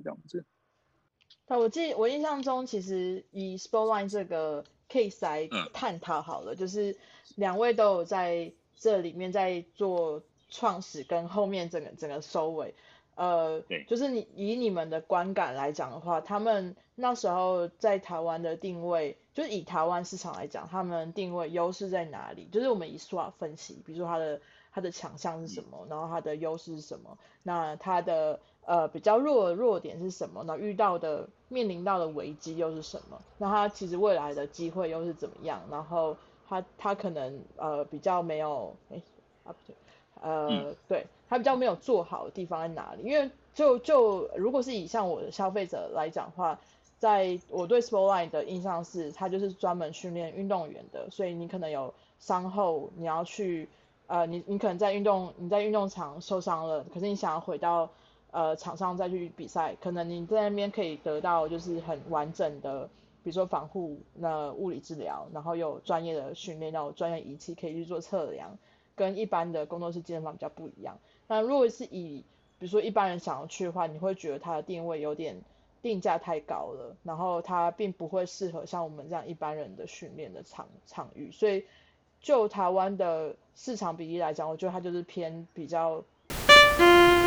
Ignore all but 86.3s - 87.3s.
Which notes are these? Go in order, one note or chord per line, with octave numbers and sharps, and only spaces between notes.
D5
F4